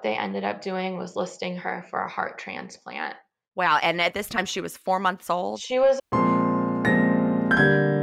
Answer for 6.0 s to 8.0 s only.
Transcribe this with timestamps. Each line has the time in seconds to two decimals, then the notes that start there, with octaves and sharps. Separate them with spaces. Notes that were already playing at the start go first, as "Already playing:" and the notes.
6.12 A#2 F3 G#3 C4 C6
6.84 A#2 F3 G#3 C4 A#6
7.51 G6
7.57 D3 G3 A#3 G#6